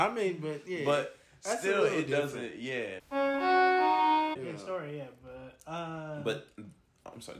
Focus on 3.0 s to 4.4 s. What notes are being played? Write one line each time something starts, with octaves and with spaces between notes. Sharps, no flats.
C#4
F#4
D#4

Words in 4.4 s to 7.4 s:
Good story, yeah. But uh, But I'm sorry.